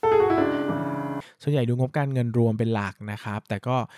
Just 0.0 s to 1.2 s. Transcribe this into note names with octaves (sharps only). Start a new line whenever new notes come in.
A4
G#4
F#4
E4
C#2 D4
C#3 E3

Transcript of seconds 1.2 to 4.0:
ส่วนใหญ่ดูงบการเงินรวมเป็นหลักนะครับ แต่ก็